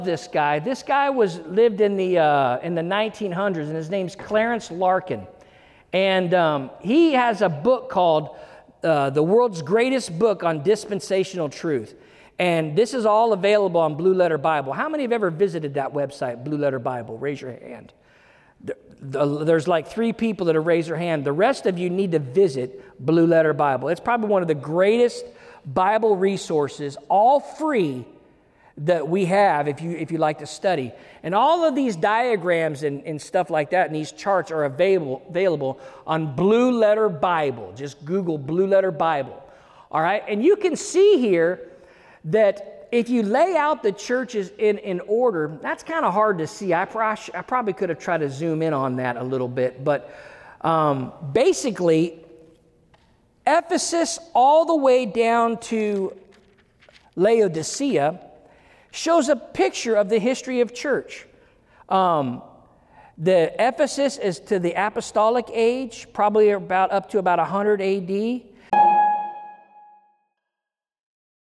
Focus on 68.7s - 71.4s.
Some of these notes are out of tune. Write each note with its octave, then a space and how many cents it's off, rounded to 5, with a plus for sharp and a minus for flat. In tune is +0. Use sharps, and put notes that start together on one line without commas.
G#5 +10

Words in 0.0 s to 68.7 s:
this guy. This guy was lived in the, uh, in the 1900s, and his name's Clarence Larkin. And um, he has a book called uh, The World's Greatest Book on Dispensational Truth. And this is all available on Blue Letter Bible. How many have ever visited that website, Blue Letter Bible? Raise your hand. There's like three people that have raised their hand. The rest of you need to visit Blue Letter Bible. It's probably one of the greatest Bible resources, all free that we have if you, if you like to study. And all of these diagrams and, and stuff like that and these charts are available, available on Blue Letter Bible. Just Google Blue Letter Bible. All right? And you can see here that if you lay out the churches in, in order, that's kind of hard to see. I, pro- I probably could have tried to zoom in on that a little bit. But um, basically, Ephesus all the way down to Laodicea shows a picture of the history of church. Um, the Ephesus is to the apostolic age, probably about up to about 100 AD.